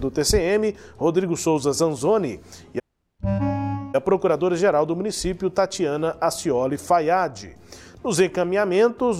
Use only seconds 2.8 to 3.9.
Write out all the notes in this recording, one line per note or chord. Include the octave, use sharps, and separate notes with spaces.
G#2 G3
C#4